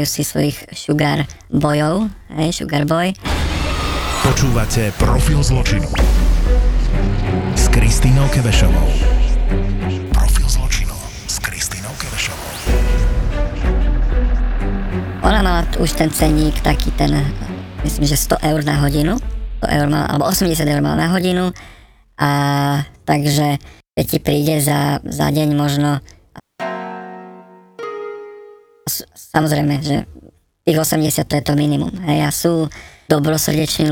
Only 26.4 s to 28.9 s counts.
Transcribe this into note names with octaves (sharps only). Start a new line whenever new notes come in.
F#3 A#3 C4 E5 A5 A#5
G#4 A#4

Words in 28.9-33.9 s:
s- samozrejme, že tých 80 to je to minimum, hej, a sú dobrosrdeční